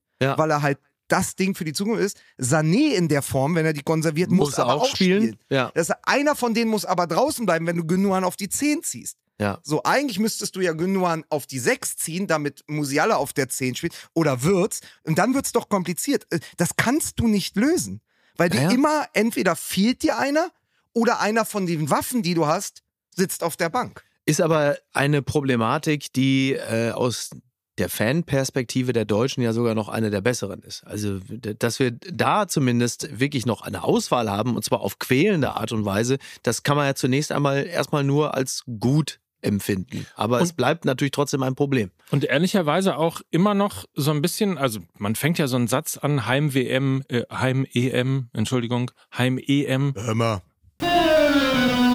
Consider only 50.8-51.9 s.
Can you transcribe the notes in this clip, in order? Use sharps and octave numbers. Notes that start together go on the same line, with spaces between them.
F4
E4
D#4
D4
C#4
C4
B3
B3